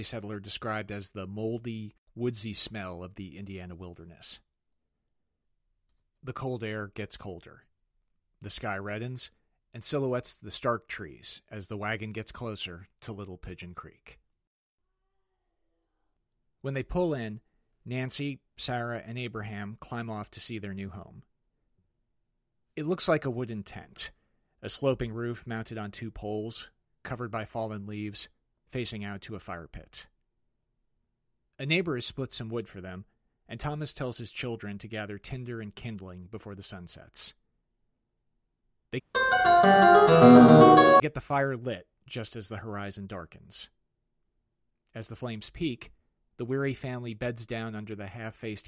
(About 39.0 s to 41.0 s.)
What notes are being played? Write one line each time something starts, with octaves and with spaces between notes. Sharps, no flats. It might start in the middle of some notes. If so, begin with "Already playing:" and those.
C5
F#5
F4
G3
F4
G#4
E3
B2
D#2
D#2
F#4
C#5